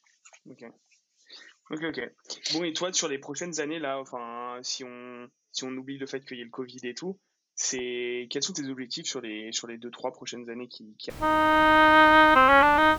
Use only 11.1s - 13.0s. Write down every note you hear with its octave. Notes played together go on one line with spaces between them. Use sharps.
D#4
C4
C#4
D4
D#4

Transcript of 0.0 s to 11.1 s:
Ok. Ok, ok. Bon, et toi, sur les prochaines années, là, enfin, si on, si on oublie le fait qu'il y ait le Covid et tout, c'est quels sont tes objectifs sur les sur les deux trois prochaines années qui, qui